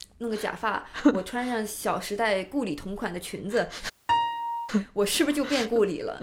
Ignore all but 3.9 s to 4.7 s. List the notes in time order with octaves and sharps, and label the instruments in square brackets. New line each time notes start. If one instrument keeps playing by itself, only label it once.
[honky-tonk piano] A#5